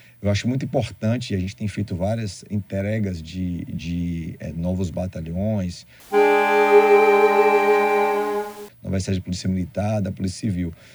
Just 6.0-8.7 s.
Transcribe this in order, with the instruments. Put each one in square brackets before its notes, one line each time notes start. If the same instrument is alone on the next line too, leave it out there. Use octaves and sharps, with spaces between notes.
[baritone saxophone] G#3 [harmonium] D4 G5 [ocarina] G#4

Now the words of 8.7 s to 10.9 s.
nova sede de polícia militar, da polícia civil.